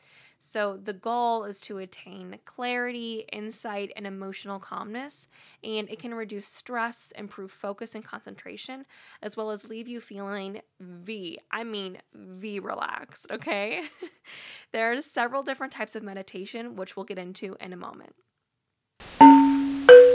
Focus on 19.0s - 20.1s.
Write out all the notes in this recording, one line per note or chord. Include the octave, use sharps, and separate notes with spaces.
C#4
B4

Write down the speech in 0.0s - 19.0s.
So, the goal is to attain clarity, insight, and emotional calmness, and it can reduce stress, improve focus and concentration, as well as leave you feeling V. I mean, V relaxed, okay? there are several different types of meditation, which we'll get into in a moment.